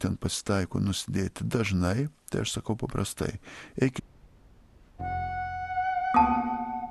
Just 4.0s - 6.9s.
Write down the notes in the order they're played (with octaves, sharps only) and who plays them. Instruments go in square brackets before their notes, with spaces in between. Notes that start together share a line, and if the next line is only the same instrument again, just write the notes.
[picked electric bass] F1 [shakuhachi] F#5
[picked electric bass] C#2 A#3 B3 [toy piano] A5 D#6